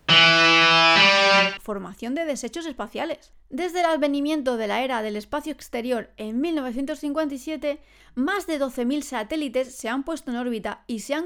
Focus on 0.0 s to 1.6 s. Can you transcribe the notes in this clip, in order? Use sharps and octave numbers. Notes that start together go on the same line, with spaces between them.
E3
G3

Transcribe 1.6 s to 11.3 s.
formación de desechos espaciales. Desde el advenimiento de la era del espacio exterior en 1957, más de 12.000 satélites se han puesto en órbita y se han